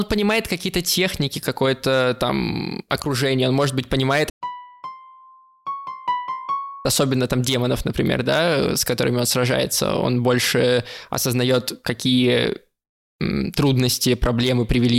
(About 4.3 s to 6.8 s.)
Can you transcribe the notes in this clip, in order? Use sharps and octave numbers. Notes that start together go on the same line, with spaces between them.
B5
C6
C#6
C6
B5
C6
C#6